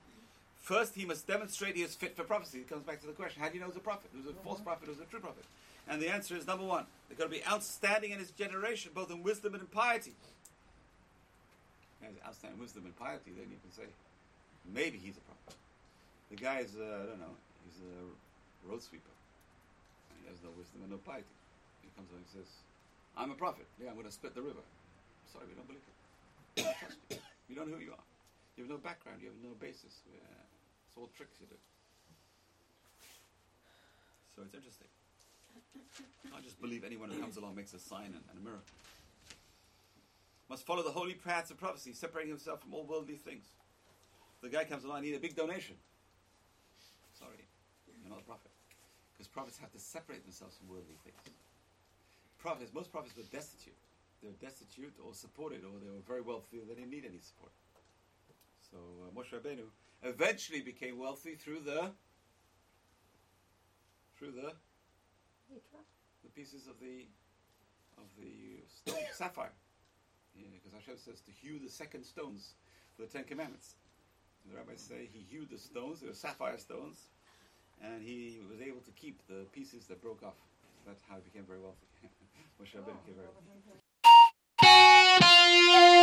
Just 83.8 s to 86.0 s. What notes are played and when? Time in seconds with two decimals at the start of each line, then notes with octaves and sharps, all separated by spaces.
84.05 A#5
84.59 A#5
84.63 F#4 G#5
85.21 F4
85.73 F#5
85.81 F5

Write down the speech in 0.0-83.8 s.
First, he must demonstrate he is fit for prophecy. It comes back to the question: How do you know he's a prophet? Who's a false prophet? Who's a true prophet? And the answer is number one: they're got to be outstanding in his generation, both in wisdom and in piety. And outstanding wisdom and piety, then you can say maybe he's a prophet. The guy is, uh, I don't know, he's a road sweeper. He has no wisdom and no piety. He comes along and says, I'm a prophet. Yeah, I'm going to split the river. Sorry, we don't believe it. Don't trust you. We don't know who you are. You have no background. You have no basis. It's all tricks you do. So it's interesting. Not just believe anyone who comes along makes a sign and, and a miracle. Must follow the holy paths of prophecy, separating himself from all worldly things. The guy comes along, I need a big donation. Sorry, not a prophet. Because prophets have to separate themselves from worldly things. Prophets, most prophets were destitute. They were destitute or supported, or they were very wealthy, they didn't need any support. So uh, Moshe Rabbeinu eventually became wealthy through the through the the pieces of the of the stone, sapphire. Yeah, because Hashem says to hew the second stones for the Ten Commandments. And the rabbis say he hewed the stones; they were sapphire stones, and he was able to keep the pieces that broke off. That's how he became very wealthy. Moshe Rabbeinu became very wealthy.